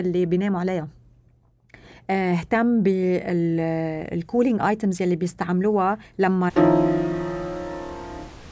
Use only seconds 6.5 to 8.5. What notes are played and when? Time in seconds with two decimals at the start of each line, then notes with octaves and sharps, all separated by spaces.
6.56 D#3 F3 C#4 D#4 E4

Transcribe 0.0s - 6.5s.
اللي بيناموا عليها. آه، اهتم بال cooling items يلي بيستعملوها لما